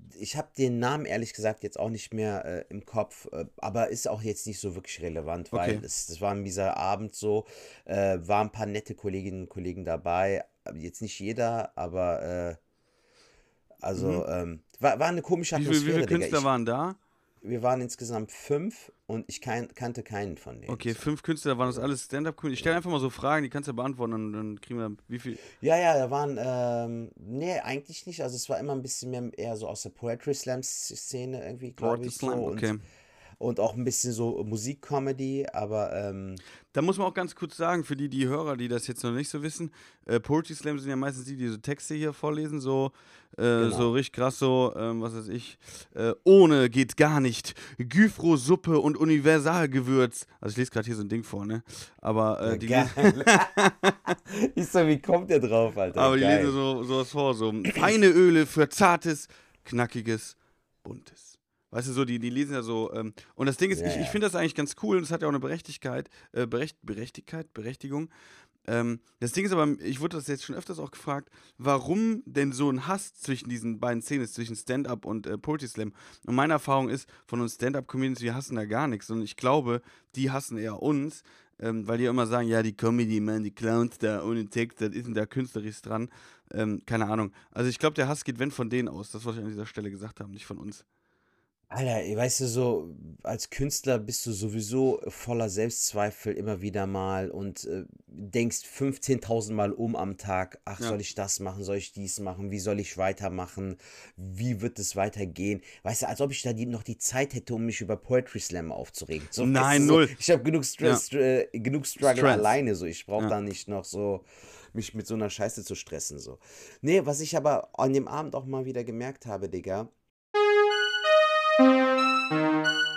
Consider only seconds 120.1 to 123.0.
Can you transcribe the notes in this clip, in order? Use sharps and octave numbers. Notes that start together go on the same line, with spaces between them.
G#4
F#6
D#5
C4
E6
D#3
F#6